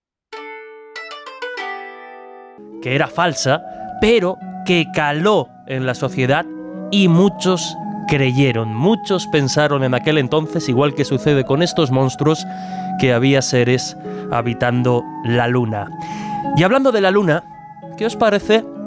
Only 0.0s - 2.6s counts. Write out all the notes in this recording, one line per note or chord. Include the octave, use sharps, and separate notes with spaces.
D4 A4
E5
D5
C5
B4
B3 E4 G4 A4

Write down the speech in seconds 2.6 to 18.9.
que era falsa, pero que caló en la sociedad y muchos creyeron, muchos pensaron en aquel entonces, igual que sucede con estos monstruos, que había seres habitando la luna. Y hablando de la luna, ¿qué os parece